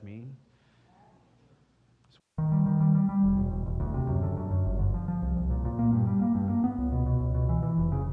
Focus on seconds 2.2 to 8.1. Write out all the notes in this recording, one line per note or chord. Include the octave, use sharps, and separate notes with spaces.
D#3
G3
D#3
G3
G3
G3
E1
E1
E1
E1
D2
C3
F#2
D3
F#2
F#2
G1
D3
F3
F3
C2
C2
A#2
A#2
A#3
G2
G3
A#3
G2
A#3
B3
C#2
B2
B2
C#2
B2
E3
E3
F1
C#3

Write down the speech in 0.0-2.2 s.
me. I was